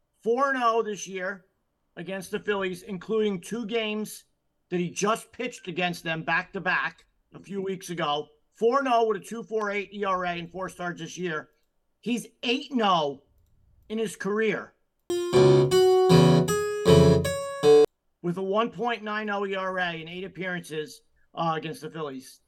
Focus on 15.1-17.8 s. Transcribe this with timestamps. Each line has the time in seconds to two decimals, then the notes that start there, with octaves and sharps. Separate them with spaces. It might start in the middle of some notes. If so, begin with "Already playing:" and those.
Already playing: F4
15.33 C#2 B2
15.72 F#4
16.10 E2 C#3 E3
16.48 G#4
16.86 F2 C#3 E3
17.25 C#5
17.63 D3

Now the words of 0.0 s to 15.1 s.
4 0 this year against the Phillies, including two games that he just pitched against them back to back a few weeks ago. 4 0 with a 2.48 ERA and four starts this year. He's 8 0 in his career